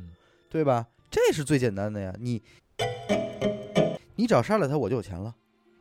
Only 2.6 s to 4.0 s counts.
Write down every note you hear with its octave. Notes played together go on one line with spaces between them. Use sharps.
A4 B4 F5 G5 B5
G#3 B3 D4 E4 G#4
C3 G#3
D3 D#3 F3 G#3 B3 E4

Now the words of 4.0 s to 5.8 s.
你只要杀了他，我就有钱了，